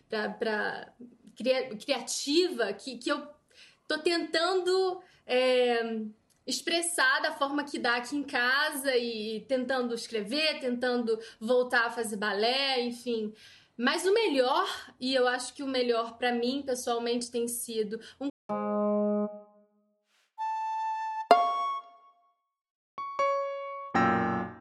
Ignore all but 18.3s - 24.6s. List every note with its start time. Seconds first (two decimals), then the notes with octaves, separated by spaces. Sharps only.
18.49 G#3
20.39 A5
21.31 F5 C#6
22.98 C#6
23.19 C#5 C#6
23.94 B1 F#2 A#2 G5 E6 A#6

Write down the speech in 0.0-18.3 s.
para criativa que, que eu tô tentando é, expressar da forma que dá aqui em casa e tentando escrever, tentando voltar a fazer balé, enfim. Mas o melhor, e eu acho que o melhor para mim pessoalmente tem sido um